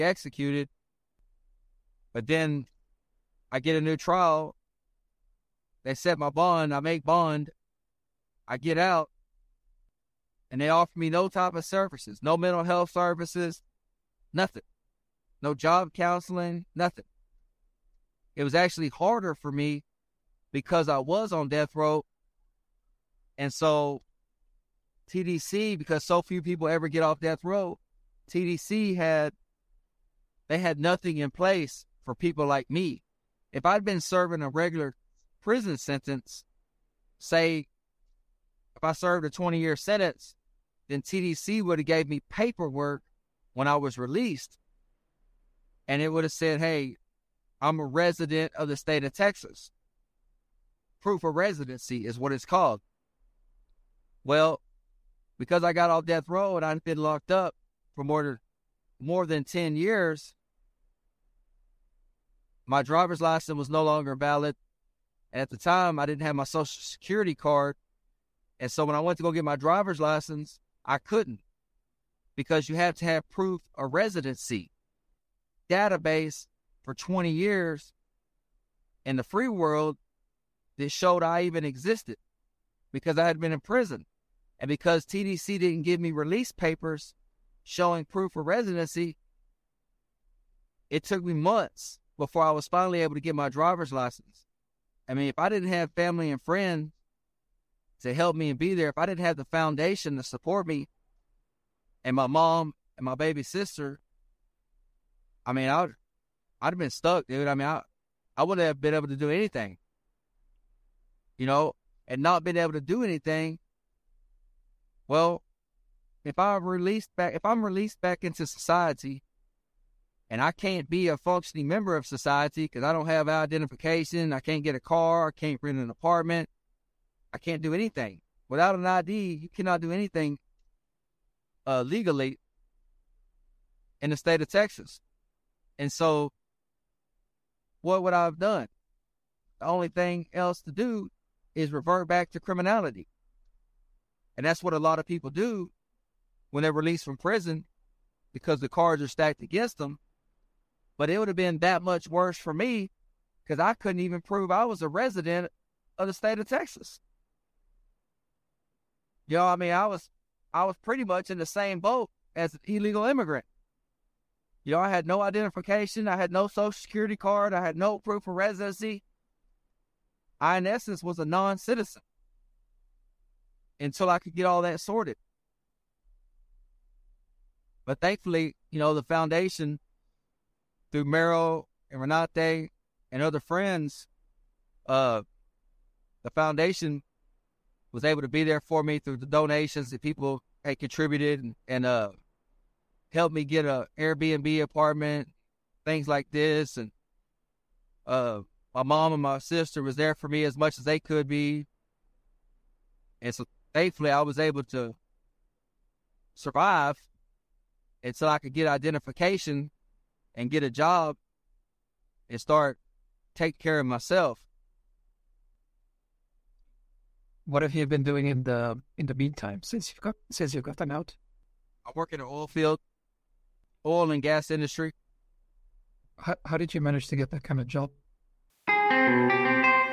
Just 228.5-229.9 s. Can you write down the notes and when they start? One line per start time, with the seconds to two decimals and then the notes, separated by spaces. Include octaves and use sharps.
228.69 G#4
228.91 C4
229.07 B2
229.30 G4
229.45 C4
229.64 C5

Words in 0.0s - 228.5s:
executed. But then I get a new trial they set my bond. I make bond. I get out, and they offer me no type of services, no mental health services, nothing, no job counseling, nothing. It was actually harder for me because I was on death row, and so TDC, because so few people ever get off death row, TDC had they had nothing in place for people like me. If I'd been serving a regular prison sentence, say if I served a 20 year sentence, then TDC would have gave me paperwork when I was released. And it would have said, hey, I'm a resident of the state of Texas. Proof of residency is what it's called. Well, because I got off death row and I'd been locked up for more than more than 10 years, my driver's license was no longer valid and at the time, I didn't have my social security card. And so when I went to go get my driver's license, I couldn't because you have to have proof of residency. Database for 20 years in the free world that showed I even existed because I had been in prison. And because TDC didn't give me release papers showing proof of residency, it took me months before I was finally able to get my driver's license. I mean, if I didn't have family and friends to help me and be there. If I didn't have the foundation to support me and my mom and my baby sister, I mean, I would, I'd have been stuck, dude. I mean, I, I wouldn't have been able to do anything, you know, and not been able to do anything. Well, if I released back, if I'm released back into society, and I can't be a functioning member of society because I don't have identification, I can't get a car, I can't rent an apartment, I can't do anything without an ID. You cannot do anything uh, legally in the state of Texas. And so, what would I have done? The only thing else to do is revert back to criminality. And that's what a lot of people do when they're released from prison because the cards are stacked against them. But it would have been that much worse for me because I couldn't even prove I was a resident of the state of Texas. You know, I mean, I was I was pretty much in the same boat as an illegal immigrant. You know, I had no identification, I had no social security card, I had no proof of residency. I, in essence, was a non citizen until I could get all that sorted. But thankfully, you know, the foundation through Merel and Renate and other friends, uh, the foundation was able to be there for me through the donations that people had contributed and, and uh, helped me get a Airbnb apartment, things like this. And uh, my mom and my sister was there for me as much as they could be. And so thankfully I was able to survive until I could get identification and get a job and start taking care of myself. What have you been doing in the in the meantime since you've got since you've gotten out? I work in an oil field, oil and gas industry. How how did you manage to get that kind of job?